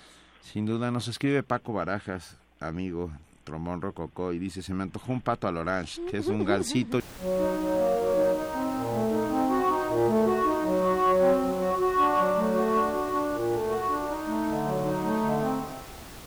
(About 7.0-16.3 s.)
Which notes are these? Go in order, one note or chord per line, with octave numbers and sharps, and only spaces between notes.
F#3
D#4
F#3
A#3
F#3
D#4
D#4
C4
A#2
A3
D#4
C4
F#4
D#4
A#2
A3
F#4
D#4
F#3
F#4
F#3
C4
F#3
F#4
F#4
D4
F#3
A3
F#4
D4
F#4
D4
A#2
A3
F#4
D4
D#4
A3
D3
F#3
D#4
A3
D3
C4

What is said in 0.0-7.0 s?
Sin duda, nos escribe Paco Barajas, amigo, trombón rococó, y dice, se me antojó un pato al orange, que es un gansito